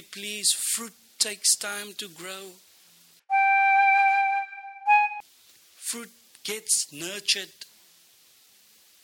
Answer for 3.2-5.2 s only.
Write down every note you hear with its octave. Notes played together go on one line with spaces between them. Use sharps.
G5
G#5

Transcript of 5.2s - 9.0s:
fruit gets nurtured.